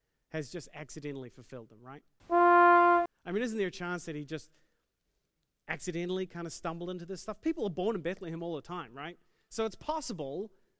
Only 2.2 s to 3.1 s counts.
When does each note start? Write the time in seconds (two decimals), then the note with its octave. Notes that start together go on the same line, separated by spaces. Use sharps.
2.31 F4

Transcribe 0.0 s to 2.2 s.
has just accidentally fulfilled them, right?